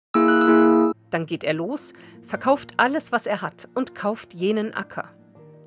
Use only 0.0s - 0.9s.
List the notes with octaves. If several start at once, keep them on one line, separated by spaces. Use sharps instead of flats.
A#3 E4 G#4 E6
F#6
E6
A#3 E4 G#4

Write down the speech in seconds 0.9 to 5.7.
Dann geht er los, verkauft alles, was er hat, und kauft jenen Acker.